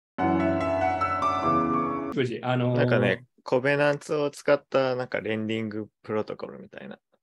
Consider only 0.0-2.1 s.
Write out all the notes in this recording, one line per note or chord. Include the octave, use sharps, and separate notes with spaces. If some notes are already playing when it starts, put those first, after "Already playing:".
F#2 E3 F#5
E5
E5
F#5
E6
D6
E2 C#3 E3 D6
C#6